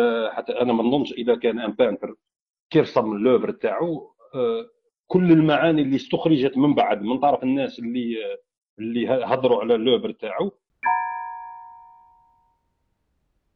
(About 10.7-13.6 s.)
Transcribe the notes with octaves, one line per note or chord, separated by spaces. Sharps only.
F#5 A#5 B5 G#6 A6 D7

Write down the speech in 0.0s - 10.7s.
حتى أنا ما نظنش إذا كان un peintre كي رسم l'œuvre تاعو. آه، كل المعاني اللي استخرجت من بعد من طرف الناس اللي اللي هضروا على l'œuvre تاعو